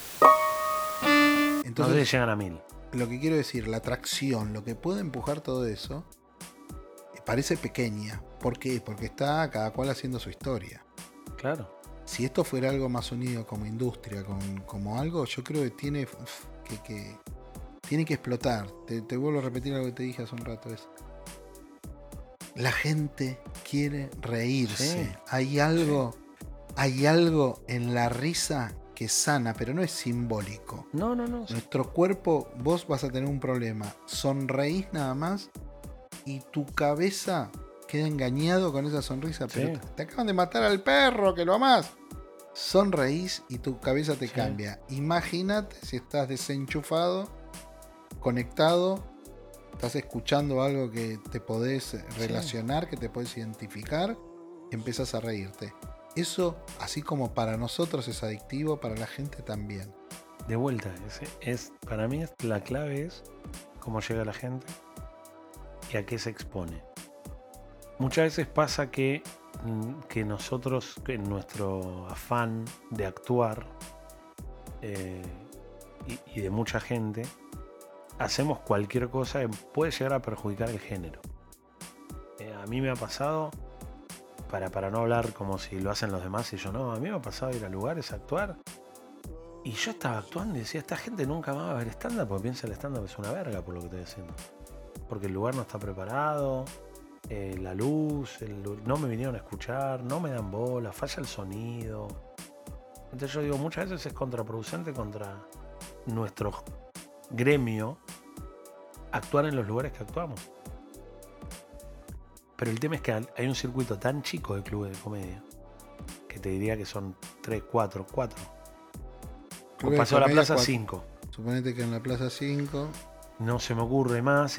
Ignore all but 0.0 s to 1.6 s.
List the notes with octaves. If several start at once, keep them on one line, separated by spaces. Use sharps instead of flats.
D#5 C#6
D4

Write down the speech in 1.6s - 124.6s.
Entonces, llegan a mil. lo que quiero decir, la atracción, lo que puede empujar todo eso, eh, parece pequeña. ¿Por qué? Porque está cada cual haciendo su historia. Claro. si esto fuera algo más unido como industria, con- como algo, yo creo que tiene que- tiene que explotar. Te, te vuelvo a repetir algo que te dije hace un rato. Es, la gente quiere reírse. Sí. Hay algo, hay algo en la risa que sana, pero no es simbólico. No, no, no. Nuestro cuerpo, vos vas a tener un problema. Sonreís nada más y tu cabeza queda engañado con esa sonrisa. Pero te, te acaban de matar al perro, que lo amás. Sonreís y tu cabeza te cambia. Imagínate si estás desenchufado, conectado, estás escuchando algo que te podés relacionar, que te podés identificar, y empiezas a reírte. Eso, así como para nosotros es adictivo, para la gente también. De vuelta, es, es- para mí la clave es cómo llega la gente y a qué se expone. Muchas veces pasa que, mm, que nosotros, en nuestro afán de actuar eh, y, y de mucha gente, hacemos cualquier cosa que puede llegar a perjudicar el género. Eh, a mí me ha pasado, para, para no hablar como si lo hacen los demás y yo no, a mí me ha pasado ir a lugares a actuar y yo estaba actuando y decía, esta gente nunca va a ver stand-up porque piensa el stand-up es una verga por lo que estoy haciendo. Porque el lugar no está preparado, eh, la luz, no me vinieron a escuchar, no me dan bola, falla el sonido. Entonces yo digo, muchas veces es contraproducente contra nuestro gremio actuar en los lugares que actuamos. Pero el tema es que hay un circuito tan chico de clubes de comedia que te diría que son 3, 4, 4. Club de Pasó a la Plaza cuatro. 5. Suponete que en la Plaza 5. No se me ocurre más.